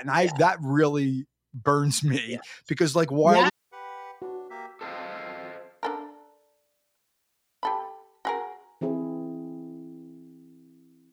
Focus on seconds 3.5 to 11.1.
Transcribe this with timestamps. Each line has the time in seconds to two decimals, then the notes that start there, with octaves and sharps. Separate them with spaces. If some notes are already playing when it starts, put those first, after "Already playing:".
3.72 G4 B4 F#5
4.22 D4 F#4
4.50 A#3 G4 E5
4.81 A4 C5 D#5 F5
5.83 D4 A4 A#4
7.63 G4 A4 B5
8.25 F#4 G#4 A#4
8.81 E3 C4 E4 G#4